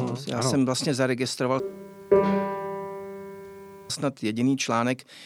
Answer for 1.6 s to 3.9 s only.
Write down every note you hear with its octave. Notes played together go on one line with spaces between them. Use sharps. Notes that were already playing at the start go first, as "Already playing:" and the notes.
Already playing: G3
G3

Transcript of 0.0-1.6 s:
Hmm, Já ano. jsem vlastně zaregistroval